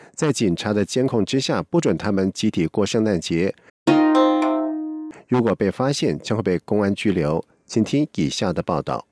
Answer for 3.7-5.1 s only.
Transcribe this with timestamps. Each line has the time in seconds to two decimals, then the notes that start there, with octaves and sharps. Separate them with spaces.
3.87 D#3 D#4 F4
4.15 C4
4.42 C3